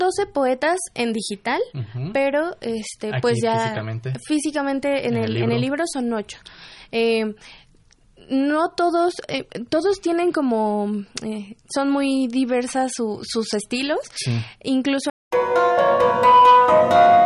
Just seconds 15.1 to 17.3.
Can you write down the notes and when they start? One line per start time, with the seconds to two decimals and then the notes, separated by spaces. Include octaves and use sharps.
15.32 F#3 B4
15.56 F4
15.77 A#3 C#5
16.00 A#3 B4
16.23 B3 B4
16.45 B3
16.68 F3 D#5
16.91 F#4 F5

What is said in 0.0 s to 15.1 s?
12 poetas en digital, pero este pues ya físicamente, físicamente en, el, en el libro son 8. Eh, no todos, eh, todos tienen como, eh, son muy diversas sus estilos. Incluso